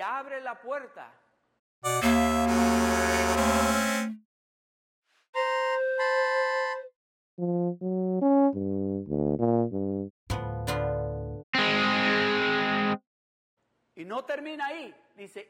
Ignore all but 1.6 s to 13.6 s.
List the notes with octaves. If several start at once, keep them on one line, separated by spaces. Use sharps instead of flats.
B2 D5 F#5
D#2 A#3 E5
F#3 A3 C#4
A3 C4 C#4 E5
C5 A#5 C6
A5 B5 C6
F3
F#3
C#4
G2
D2
A#2
G2
D2 A2 F3 B3
D3 B3 F4
G#3 C4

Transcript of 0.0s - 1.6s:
abre la puerta